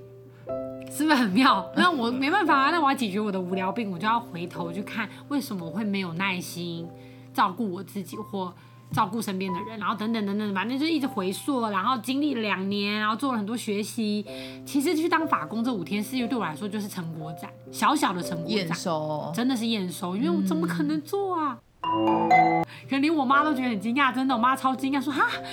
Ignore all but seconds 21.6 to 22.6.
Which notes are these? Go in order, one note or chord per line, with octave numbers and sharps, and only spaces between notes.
A2 B5
E3 A5
E3 F#5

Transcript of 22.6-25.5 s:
嗯、可能连我妈都觉得很惊讶，真的，我妈超惊讶，说哈，